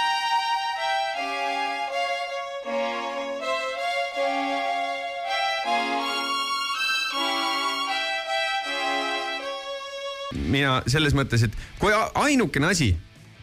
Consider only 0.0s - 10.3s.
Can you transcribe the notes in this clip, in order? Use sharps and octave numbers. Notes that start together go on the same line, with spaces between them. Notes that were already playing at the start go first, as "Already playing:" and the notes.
Already playing: G5 A#5
E5 G5
C#4 G4 F5 G#5
C#5 F5
C#5
A#3 C#4 F4 C#5
C5 E5
C#5 F5
C#4 G4 C#5 F5
E5 G5
A#3 C#4 F4 G#4 F5 G#5
C#6 F6
E6 G6
C#4 E4 G4 C#6 F6
E5 G5
E5 G5
C#4 F4 G#4 E5 G5
C#5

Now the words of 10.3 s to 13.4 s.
mina selles mõttes, et kui ainukene asi,